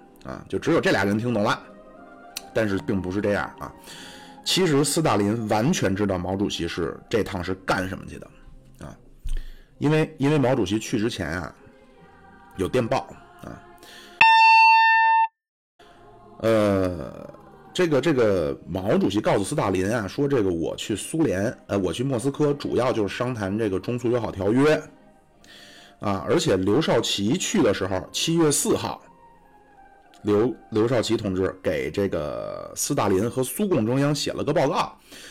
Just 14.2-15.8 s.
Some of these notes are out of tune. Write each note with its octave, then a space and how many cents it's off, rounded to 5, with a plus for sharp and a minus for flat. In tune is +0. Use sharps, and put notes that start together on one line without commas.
A5 +35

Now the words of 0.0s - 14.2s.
啊，就只有这俩人听懂了。但是并不是这样啊，其实斯大林完全知道毛主席是这趟是干什么去的啊，因为因为毛主席去之前啊，有电报啊，